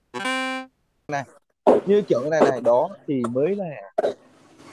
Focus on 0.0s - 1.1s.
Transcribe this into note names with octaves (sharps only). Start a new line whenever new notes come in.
B2
G3
C4